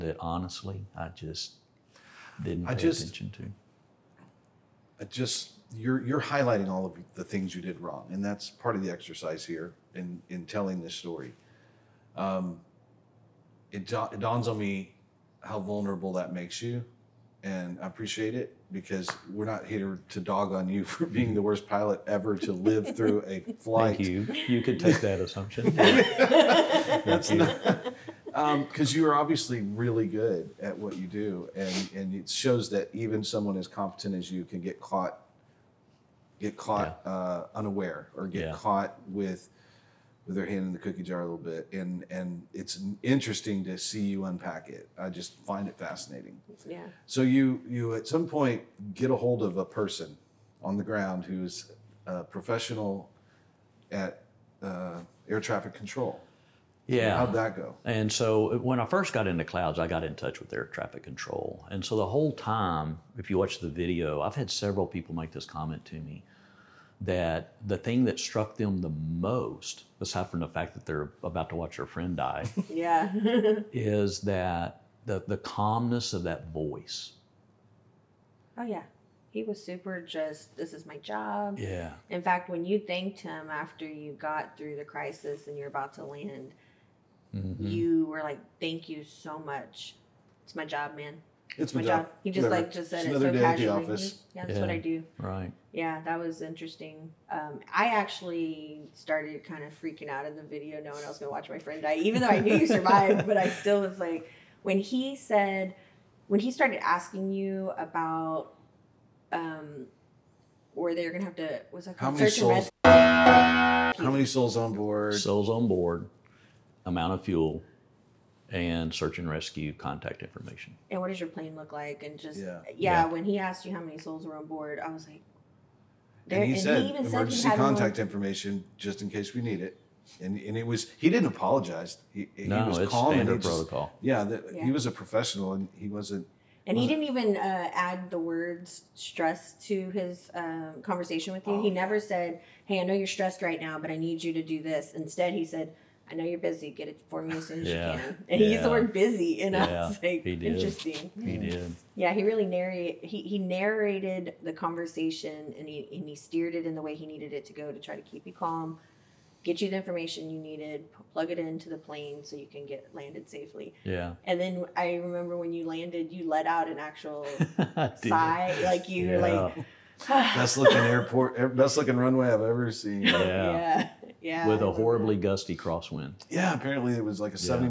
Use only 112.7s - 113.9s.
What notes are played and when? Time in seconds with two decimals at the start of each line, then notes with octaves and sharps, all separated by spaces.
112.85 E2 E5
113.26 E2 F#5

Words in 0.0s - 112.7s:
that honestly I just didn't pay I just- attention to. it just you're you're highlighting all of the things you did wrong, and that's part of the exercise here in in telling this story. Um, it, da- it dawns on me how vulnerable that makes you, and I appreciate it because we're not here to dog on you for being the worst pilot ever to live through a flight. Thank you. You could take that assumption. That's not because you are obviously really good at what you do, and and it shows that even someone as competent as you can get caught, get caught uh, unaware or get Yeah. caught with with their hand in the cookie jar a little bit, and and it's interesting to see you unpack it. I just find it fascinating. Yeah. So you you at some point get a hold of a person on the ground who's a professional at uh, air traffic control. Yeah. How'd that go? And so when I first got into clouds, I got in touch with air traffic control. And so the whole time, if you watch the video, I've had several people make this comment to me. That the thing that struck them the most, aside from the fact that they're about to watch their friend die, Yeah. is that the, the calmness of that voice. oh yeah. He was super just this is my job. Yeah. In fact, when you thanked him after you got through the crisis and you're about to land, Mm-hmm. you were like, "Thank you so much. It's my job, man. It's my job." He just Whatever. like just said It's it another so day at the casually. office. Yeah, that's what I do. Right. Yeah, that was interesting. Um, I actually started kind of freaking out in the video, knowing I was going to watch my friend die, even though I knew you survived. but I still was like, when he said, when he started asking you about, um, where they're going to have to, what's that How many souls?